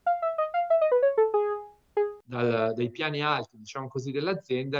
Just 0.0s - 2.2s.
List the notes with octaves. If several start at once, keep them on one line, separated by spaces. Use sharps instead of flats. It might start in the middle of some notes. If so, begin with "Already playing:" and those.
F5
E5
D#5
F5
E5
D#5
B4
C#5
A4
G#4
G#4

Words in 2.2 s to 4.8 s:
dal, dai piani alti, diciamo così, dell'azienda,